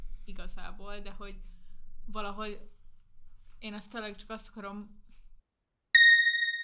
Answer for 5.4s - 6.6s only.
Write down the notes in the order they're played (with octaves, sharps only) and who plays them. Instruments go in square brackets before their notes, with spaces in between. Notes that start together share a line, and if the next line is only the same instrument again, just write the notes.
[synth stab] A#6